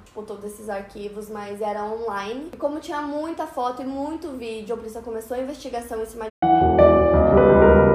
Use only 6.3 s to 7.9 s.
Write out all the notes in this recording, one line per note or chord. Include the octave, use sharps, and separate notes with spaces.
E3 F#5
E1
E3 D5
E1
C#2
G3
B4
C#2
A#4
C#2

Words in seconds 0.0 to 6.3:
tipo, todos esses arquivos, mas era online. E como tinha muita foto e muito vídeo, a polícia começou a investigação em cima